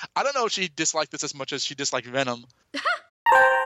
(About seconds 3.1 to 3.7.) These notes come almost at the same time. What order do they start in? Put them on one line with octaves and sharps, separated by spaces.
A#5 A5 C5 G5